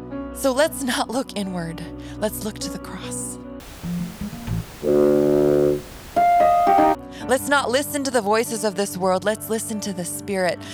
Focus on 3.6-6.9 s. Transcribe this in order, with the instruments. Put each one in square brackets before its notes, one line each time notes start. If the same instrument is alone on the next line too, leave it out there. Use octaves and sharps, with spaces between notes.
[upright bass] F3
A3
G#3
A#3
A1
[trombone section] D2
[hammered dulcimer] F5
D#5
G4
D#4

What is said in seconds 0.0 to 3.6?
So let's not look inward, let's look to the cross.